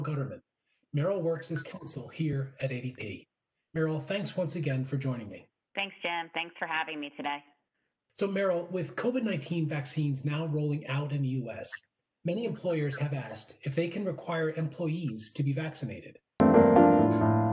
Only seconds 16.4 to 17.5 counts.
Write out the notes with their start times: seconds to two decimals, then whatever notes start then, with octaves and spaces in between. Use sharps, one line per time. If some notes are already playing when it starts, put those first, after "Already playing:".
Already playing: E2 G2 F3 A3 A#3 C4 D4
16.54 G2 A#3 D4
16.76 F3 D4 F4
16.98 A2
17.21 A2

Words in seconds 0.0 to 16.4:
Gutterman. Meryl works as counsel here at ADP. Meryl, thanks once again for joining me. Thanks, Jim. Thanks for having me today. So, Meryl, with COVID 19 vaccines now rolling out in the US, many employers have asked if they can require employees to be vaccinated.